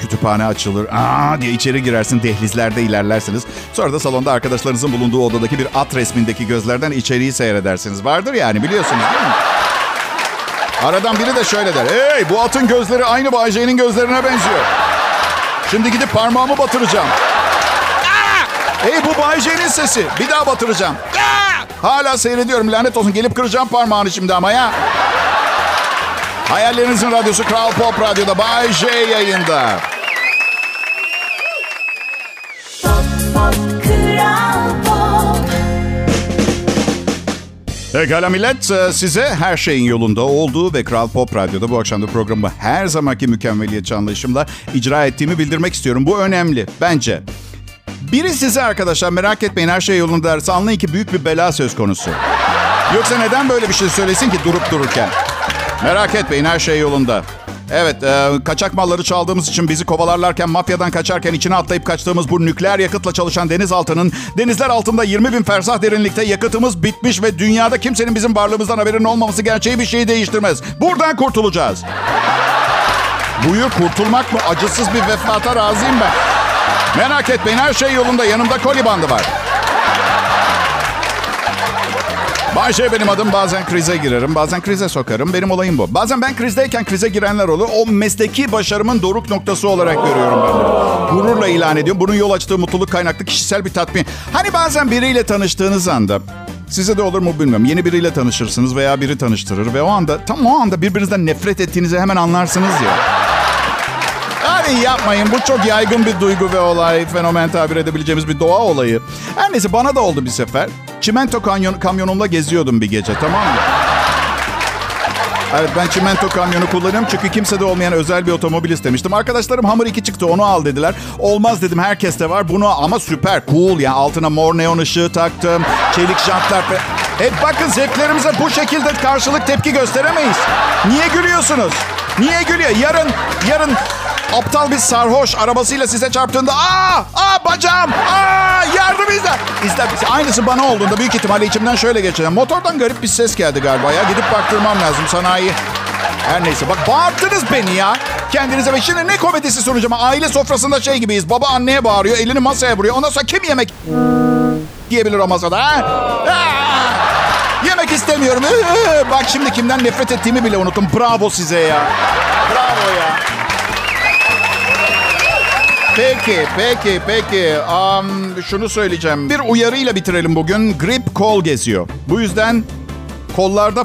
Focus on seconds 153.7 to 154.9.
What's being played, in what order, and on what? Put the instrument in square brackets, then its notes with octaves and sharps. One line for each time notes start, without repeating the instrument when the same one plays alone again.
[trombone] D#3 [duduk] B3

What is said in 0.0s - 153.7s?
kütüphane açılır. Aa diye içeri girersin, dehlizlerde ilerlersiniz. Sonra da salonda arkadaşlarınızın bulunduğu odadaki bir at resmindeki gözlerden içeriği seyredersiniz. Vardır yani biliyorsunuz değil mi? Aradan biri de şöyle der. Hey bu atın gözleri aynı Bayce'nin gözlerine benziyor. Şimdi gidip parmağımı batıracağım. Hey bu Bayce'nin sesi. Bir daha batıracağım. Hala seyrediyorum lanet olsun. Gelip kıracağım parmağını şimdi ama ya. Hayallerinizin radyosu Kral Pop Radyo'da Bay J yayında. Pop pop kral pop Pekala millet e, size her şeyin yolunda olduğu ve Kral Pop Radyo'da bu akşam programı her zamanki mükemmeliyetçi anlayışımla icra ettiğimi bildirmek istiyorum. Bu önemli bence. Biri size arkadaşlar merak etmeyin her şey yolunda derse anlayın ki büyük bir bela söz konusu. Yoksa neden böyle bir şey söylesin ki durup dururken? Merak etmeyin her şey yolunda. Evet, e, kaçak malları çaldığımız için bizi kovalarlarken, mafyadan kaçarken içine atlayıp kaçtığımız bu nükleer yakıtla çalışan denizaltının denizler altında 20 bin fersah derinlikte yakıtımız bitmiş ve dünyada kimsenin bizim varlığımızdan haberinin olmaması gerçeği bir şeyi değiştirmez. Buradan kurtulacağız. Buyur kurtulmak mı? Acısız bir vefata razıyım ben. Merak etmeyin her şey yolunda. Yanımda koli bandı var. Bayşe benim adım. Bazen krize girerim, bazen krize sokarım. Benim olayım bu. Bazen ben krizdeyken krize girenler olur. O mesleki başarımın doruk noktası olarak görüyorum ben bunu. Gururla ilan ediyorum. Bunun yol açtığı mutluluk kaynaklı kişisel bir tatmin. Hani bazen biriyle tanıştığınız anda Size de olur mu bilmiyorum. Yeni biriyle tanışırsınız veya biri tanıştırır ve o anda tam o anda birbirinizden nefret ettiğinizi hemen anlarsınız ya. Hadi yapmayın. Bu çok yaygın bir duygu ve olay. Fenomen tabir edebileceğimiz bir doğa olayı. Her neyse bana da oldu bir sefer. Çimento kamyon, kamyonumla geziyordum bir gece tamam mı? Evet ben çimento kamyonu kullanıyorum çünkü kimsede olmayan özel bir otomobil istemiştim. Arkadaşlarım Hammer 2 çıktı onu al dediler. Olmaz dedim herkeste var bunu ama süper cool ya. Altına mor neon ışığı taktım. Çelik jantlar. fe- Hep bakın zevklerimize bu şekilde karşılık tepki gösteremeyiz. Niye gülüyorsunuz? Niye gülüyor? Yarın, yarın aptal bir sarhoş arabasıyla size çarptığında aa, aa bacağım, aa yardım izle. İzle, aynısı bana olduğunda büyük ihtimalle içimden şöyle geçeceğim. Motordan garip bir ses geldi galiba ya. Gidip baktırmam lazım sanayi. Her neyse bak bağırttınız beni ya. Kendinize ve şimdi ne komedisi sunacağım? Aile sofrasında şey gibiyiz. Baba anneye bağırıyor, elini masaya vuruyor. Ondan sonra kim yemek